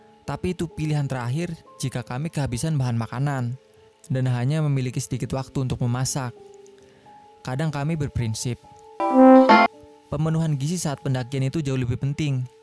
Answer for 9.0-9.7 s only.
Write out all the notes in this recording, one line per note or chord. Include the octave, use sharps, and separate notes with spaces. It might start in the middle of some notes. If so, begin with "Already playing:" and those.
Already playing: E4 G4 D5
C4
A3 C4 F4